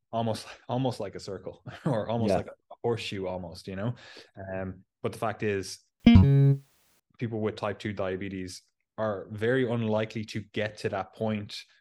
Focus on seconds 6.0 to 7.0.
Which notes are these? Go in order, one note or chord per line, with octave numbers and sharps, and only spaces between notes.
A#3
F#2
C#3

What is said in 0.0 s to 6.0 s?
almost almost like a circle or almost yeah. like a horseshoe almost, you know. Um, but the fact is